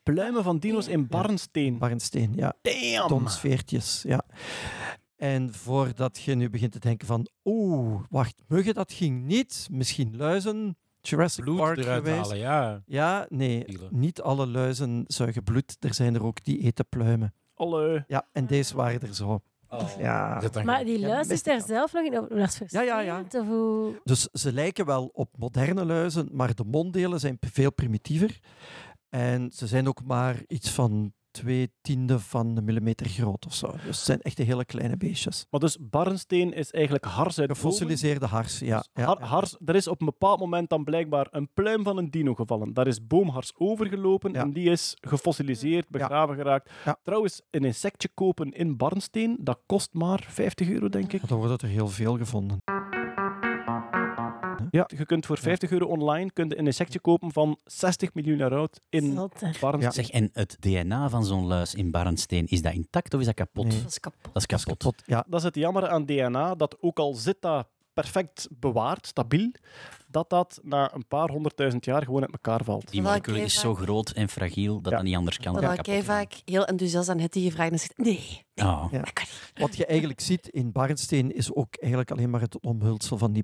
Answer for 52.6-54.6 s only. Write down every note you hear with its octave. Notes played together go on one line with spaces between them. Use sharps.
G3
A#3 F#4
G3
A#3 F#4
A#2
F#3 A#3
A#2
F#3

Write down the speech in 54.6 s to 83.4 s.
Hè. Ja, je kunt voor 50 euro online kunt een insectje kopen van 60 miljoen jaar oud in barnsteen. Zeg, en het DNA van zo'n luis in Barnsteen, is dat intact of is dat kapot? Nee. Dat is kapot. Dat is kapot. Tot, ja, Dat is het jammer aan DNA, dat ook al zit dat perfect bewaard, stabiel, dat dat na een paar honderdduizend jaar gewoon uit elkaar valt. Die molecule is zo groot en fragiel dat Ja. dat niet anders kan. Dat dan had ik kapot gaan. vaak heel enthousiast aan Hetty gevraagd en zegt nee, Oh. Ja. Wat je eigenlijk ziet in Barnsteen is ook eigenlijk alleen maar het omhulsel van die